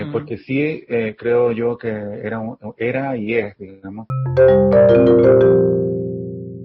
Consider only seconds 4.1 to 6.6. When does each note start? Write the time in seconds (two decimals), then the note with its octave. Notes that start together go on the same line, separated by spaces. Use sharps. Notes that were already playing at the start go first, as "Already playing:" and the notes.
Already playing: C3
4.26 F2
4.37 G4 C5
4.48 G3
4.72 A#2 A#4 D5
4.89 F4 A#4
4.95 C4
5.06 F4 A#4
5.18 A#2
5.23 G4 C5
5.41 F3 G4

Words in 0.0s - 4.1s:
Mm. porque sí eh, creo yo que era, era y es, digamos,